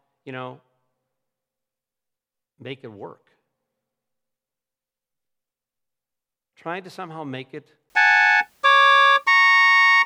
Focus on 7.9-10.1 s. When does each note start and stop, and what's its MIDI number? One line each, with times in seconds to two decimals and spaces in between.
7.96 8.40 78
7.96 8.40 80
7.96 8.40 81
8.64 9.16 73
8.64 9.16 86
9.27 10.02 82
9.27 10.02 85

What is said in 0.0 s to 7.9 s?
you know, make it work. Trying to somehow make it